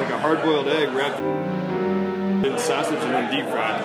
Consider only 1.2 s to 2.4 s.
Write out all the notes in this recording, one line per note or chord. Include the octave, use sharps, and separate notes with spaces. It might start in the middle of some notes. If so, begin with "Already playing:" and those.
Already playing: G2 D#3 G3 C4
F#3
F#2 F#3 G3 A#3 F#4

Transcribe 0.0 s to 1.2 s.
like a hard-boiled egg wrapped